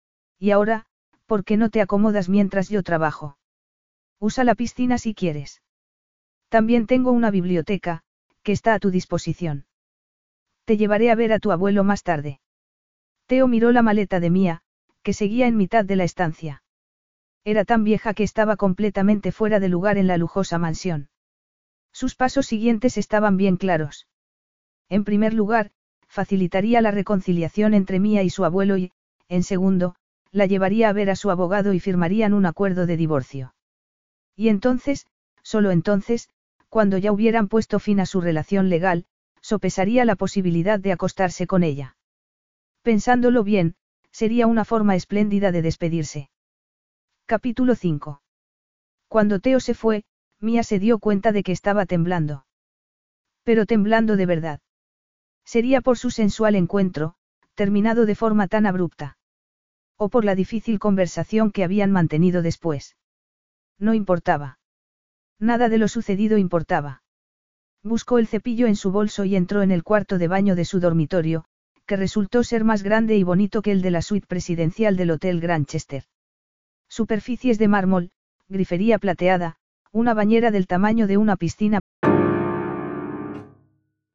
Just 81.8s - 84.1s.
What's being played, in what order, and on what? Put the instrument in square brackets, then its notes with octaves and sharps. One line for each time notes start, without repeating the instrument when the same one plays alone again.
[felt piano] G#1 D2 G#2 C#3 F3 G3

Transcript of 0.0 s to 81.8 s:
Y ahora, ¿por qué no te acomodas mientras yo trabajo? Usa la piscina si quieres. También tengo una biblioteca, que está a tu disposición. Te llevaré a ver a tu abuelo más tarde. Teo miró la maleta de Mía, que seguía en mitad de la estancia. Era tan vieja que estaba completamente fuera de lugar en la lujosa mansión. Sus pasos siguientes estaban bien claros. En primer lugar, facilitaría la reconciliación entre Mía y su abuelo y, en segundo, la llevaría a ver a su abogado y firmarían un acuerdo de divorcio. Y entonces, solo entonces, cuando ya hubieran puesto fin a su relación legal, sopesaría la posibilidad de acostarse con ella. Pensándolo bien, sería una forma espléndida de despedirse. Capítulo 5. Cuando Teo se fue, Mía se dio cuenta de que estaba temblando. Pero temblando de verdad. Sería por su sensual encuentro, terminado de forma tan abrupta. O por la difícil conversación que habían mantenido después. No importaba. Nada de lo sucedido importaba. Buscó el cepillo en su bolso y entró en el cuarto de baño de su dormitorio, que resultó ser más grande y bonito que el de la suite presidencial del Hotel Granchester. Superficies de mármol, grifería plateada, una bañera del tamaño de una piscina